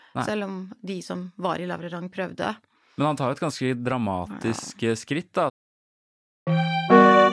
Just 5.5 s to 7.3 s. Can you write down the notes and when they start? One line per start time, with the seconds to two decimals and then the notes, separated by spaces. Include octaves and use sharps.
6.47 E3 G5
6.90 G3 B3 F#4 A#4 D5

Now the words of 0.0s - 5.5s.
Nei. Selv om de som var i lavere rang, prøvde. Men han tar jo et ganske dramatisk ja. skritt, da.